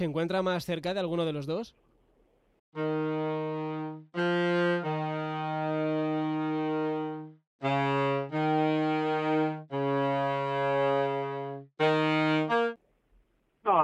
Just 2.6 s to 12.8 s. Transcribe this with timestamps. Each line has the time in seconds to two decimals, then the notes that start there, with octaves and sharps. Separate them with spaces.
2.76 D#3
4.15 F3
4.85 D#3
7.63 C#3
8.32 D#3
9.72 C#3
11.81 D#3
12.50 A#3